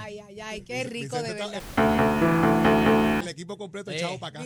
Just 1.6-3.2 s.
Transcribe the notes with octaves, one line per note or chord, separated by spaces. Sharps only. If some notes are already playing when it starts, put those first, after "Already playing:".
D2
D2
E3
D2
D2
D2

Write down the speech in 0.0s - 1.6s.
ay, ay, ay, qué rico Vicente de verdad.